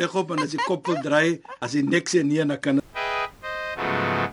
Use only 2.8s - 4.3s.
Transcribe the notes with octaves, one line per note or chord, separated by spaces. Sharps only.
G#4 B4 D#5 E5 G5
C5 D#5
G#2 C#3 F3 F#3 A3 B3